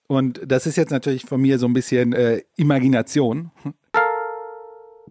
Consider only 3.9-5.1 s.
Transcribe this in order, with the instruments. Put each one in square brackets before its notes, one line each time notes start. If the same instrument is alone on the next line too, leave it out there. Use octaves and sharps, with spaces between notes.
[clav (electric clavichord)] A4 A#4 F5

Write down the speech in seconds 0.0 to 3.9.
Und das ist jetzt natürlich von mir so ein bisschen äh, Imagination.